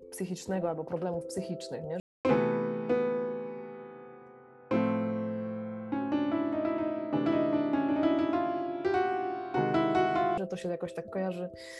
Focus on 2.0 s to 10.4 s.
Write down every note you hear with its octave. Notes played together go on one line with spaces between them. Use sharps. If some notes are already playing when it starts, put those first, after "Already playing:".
C4
C3 E3 A3 B3
B3
A2 F3 A3 C4
C#4
D4
E4
D#4
E4
D#4
C3 E3 A3 D4
E4
D#4
D4
C#4
D4
D#4
E4
E4
F4
G4
F#4
C3 D#3 G#3 F#4
E4
F#4
F4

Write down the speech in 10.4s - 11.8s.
że to się jakoś tak kojarzy